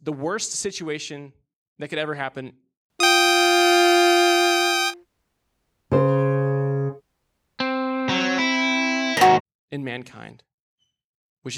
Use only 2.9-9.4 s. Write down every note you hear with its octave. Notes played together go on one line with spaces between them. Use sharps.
F4 G5 D#6
C#3 C5
C4
F#3
E4
D#2 G#2 F#4 A#5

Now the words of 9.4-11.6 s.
in mankind, which